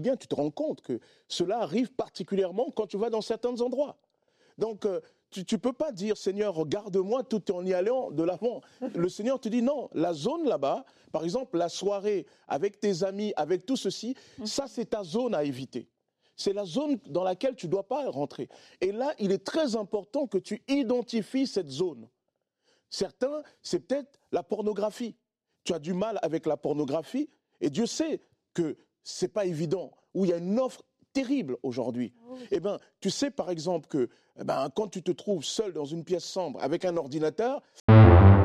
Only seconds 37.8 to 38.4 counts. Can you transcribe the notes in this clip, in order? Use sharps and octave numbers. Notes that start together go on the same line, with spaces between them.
A2
F2
G2